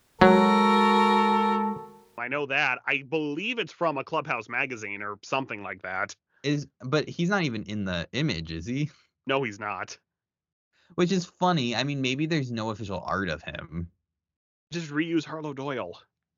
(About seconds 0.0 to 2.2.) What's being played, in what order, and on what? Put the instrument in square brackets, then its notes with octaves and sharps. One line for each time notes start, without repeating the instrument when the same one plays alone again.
[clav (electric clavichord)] F#3 [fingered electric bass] G#3 [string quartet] F#4 A#4 [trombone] A4